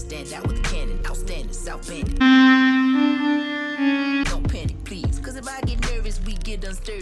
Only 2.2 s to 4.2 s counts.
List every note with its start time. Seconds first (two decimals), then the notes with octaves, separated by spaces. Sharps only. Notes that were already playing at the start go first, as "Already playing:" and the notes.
Already playing: C4
2.94 D4
3.22 D4
3.79 C#4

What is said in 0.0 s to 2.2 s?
Stand out with the cannon, outstanding, South Bandit.